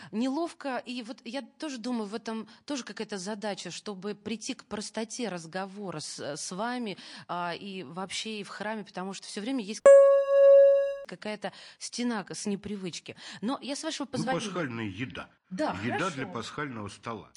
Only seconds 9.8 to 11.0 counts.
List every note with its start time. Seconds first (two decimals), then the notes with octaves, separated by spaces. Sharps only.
9.86 C#5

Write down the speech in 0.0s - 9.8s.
Неловко, и вот я тоже думаю, в этом тоже какая-то задача, чтобы прийти к простоте разговора с, с вами а, и вообще и в храме, потому что все время есть